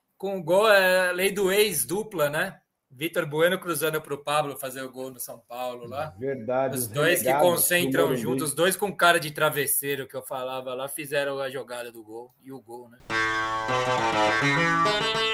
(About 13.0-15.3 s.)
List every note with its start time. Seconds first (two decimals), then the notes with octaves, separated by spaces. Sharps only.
13.10 A2
13.68 B2
13.86 B2
13.98 A2
14.12 G#2
14.27 A2
14.42 C#3
14.57 E3
14.85 G#3
15.00 A3
15.14 A3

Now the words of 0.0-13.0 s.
Com gol, é lei do ex dupla, né? Vitor Bueno cruzando para o Pablo fazer o gol no São Paulo lá. Verdade. Os dois que concentram juntos, os dois com cara de travesseiro que eu falava lá, fizeram a jogada do gol e o gol, né?